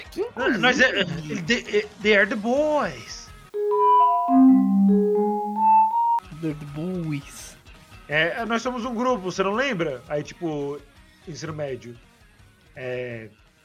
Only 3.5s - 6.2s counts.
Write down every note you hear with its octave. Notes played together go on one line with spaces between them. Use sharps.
G#4
B5
F5
C4
G3
G#4
G#3
A5
A#5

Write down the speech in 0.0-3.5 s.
Que Nós é, they, they are the boys.